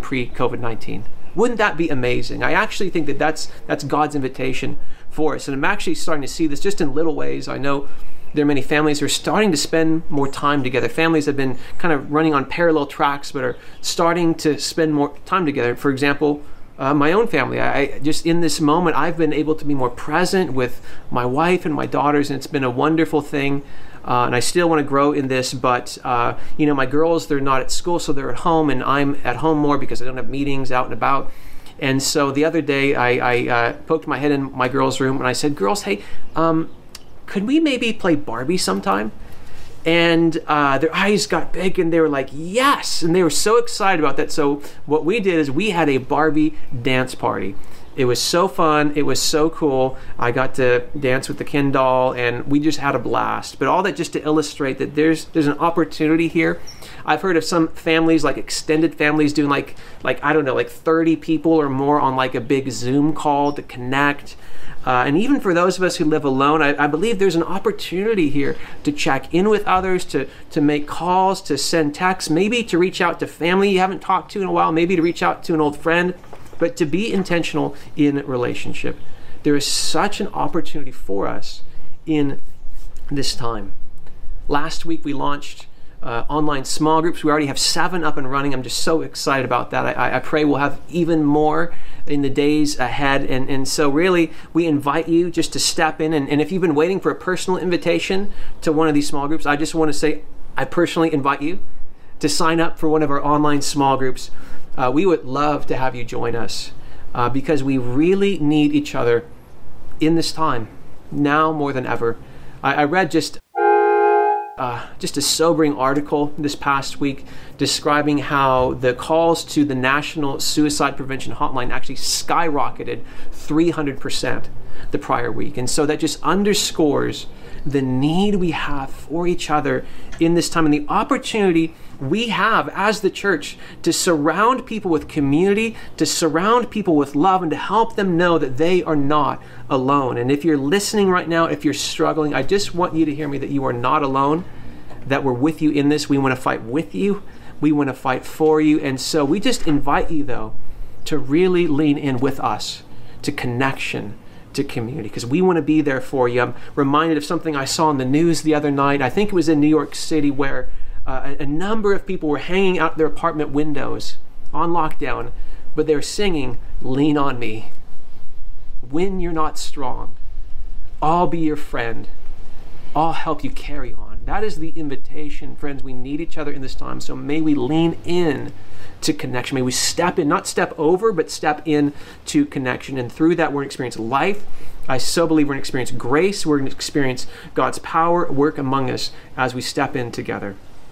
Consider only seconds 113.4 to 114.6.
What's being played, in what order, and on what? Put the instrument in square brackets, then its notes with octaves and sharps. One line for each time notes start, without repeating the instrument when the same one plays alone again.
[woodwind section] F4 G#4 A#4 F5 G5 G#5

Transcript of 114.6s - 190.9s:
uh, just a sobering article this past week describing how the calls to the National Suicide Prevention Hotline actually skyrocketed 300 percent the prior week. And so that just underscores the need we have for each other in this time and the opportunity we have as the church to surround people with community, to surround people with love, and to help them know that they are not alone. And if you're listening right now, if you're struggling, I just want you to hear me that you are not alone, that we're with you in this. We want to fight with you, we want to fight for you. And so we just invite you, though, to really lean in with us to connection to community because we want to be there for you. I'm reminded of something I saw in the news the other night. I think it was in New York City where uh, a, a number of people were hanging out their apartment windows on lockdown, but they're singing, Lean on Me. When you're not strong, I'll be your friend. I'll help you carry on. That is the invitation, friends. We need each other in this time. So may we lean in to connection. May we step in, not step over, but step in to connection. And through that, we're going to experience life. I so believe we're going to experience grace. We're going to experience God's power work among us as we step in together.